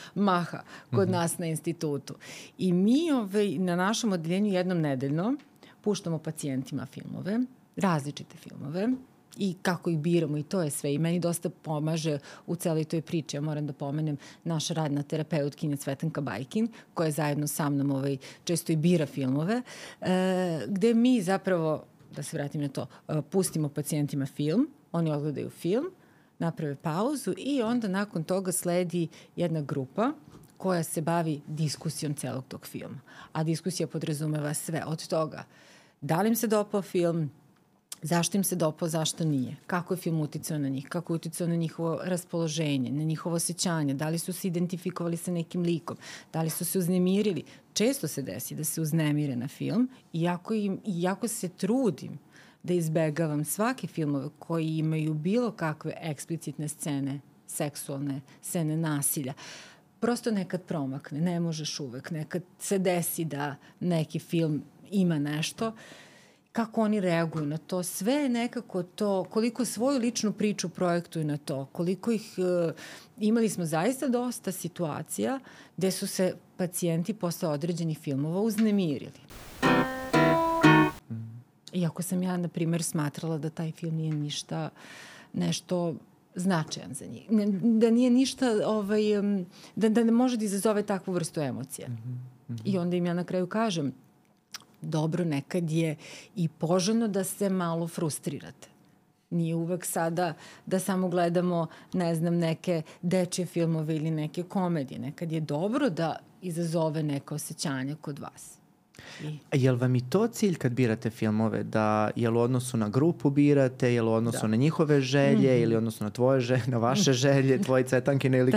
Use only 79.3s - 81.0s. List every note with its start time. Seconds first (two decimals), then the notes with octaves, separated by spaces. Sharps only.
79.63 C3 E3 G3 B3 C4
80.13 D#3 G3 B3 E4
80.63 D#3 A3 D#4 F#4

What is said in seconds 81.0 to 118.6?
Mm Iako sam ja, na primer, smatrala da taj film nije ništa, nešto značajan za njih. Da nije ništa, ovaj, da, da ne može da izazove takvu vrstu emocije. Mm -hmm. I onda im ja na kraju kažem, dobro, nekad je i poželjno da se malo frustrirate. Nije uvek sada da samo gledamo, ne znam, neke dečje filmove ili neke komedije. Nekad je dobro da izazove neke osjećanja kod vas. I... Jel vam i to cilj kad birate filmove, da jel u odnosu na grupu birate, jel u odnosu da. na njihove želje mm -hmm. ili odnosu na tvoje želje, na vaše želje, tvoje cetankine ili da.